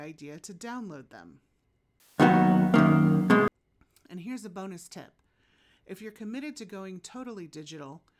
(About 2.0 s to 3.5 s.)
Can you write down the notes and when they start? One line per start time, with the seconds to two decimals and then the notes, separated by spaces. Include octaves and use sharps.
2.20 D#2 D#3 F#3 B3 F#4
2.74 F#2 D#3 A#3
3.30 B2 G#3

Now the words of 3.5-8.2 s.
And here's a bonus tip if you're committed to going totally digital,